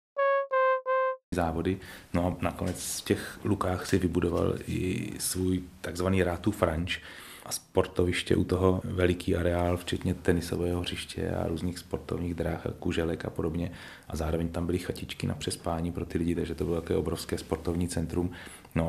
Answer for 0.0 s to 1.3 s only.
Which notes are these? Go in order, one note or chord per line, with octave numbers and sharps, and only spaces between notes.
C#5
C5
C5